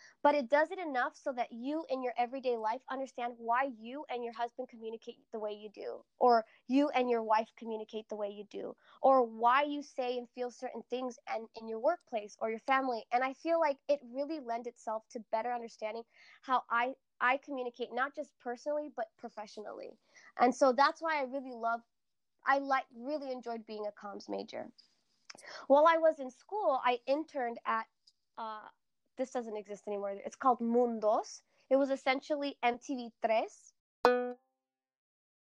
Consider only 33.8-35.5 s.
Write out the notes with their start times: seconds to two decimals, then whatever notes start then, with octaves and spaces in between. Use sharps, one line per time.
34.05 B3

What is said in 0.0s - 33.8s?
but it does it enough so that you in your everyday life understand why you and your husband communicate the way you do or you and your wife communicate the way you do or why you say and feel certain things and in your workplace or your family and i feel like it really lends itself to better understanding how i I communicate not just personally but professionally. And so that's why I really love I like really enjoyed being a comms major. While I was in school, I interned at uh, this doesn't exist anymore. It's called Mundos. It was essentially MTV Tres.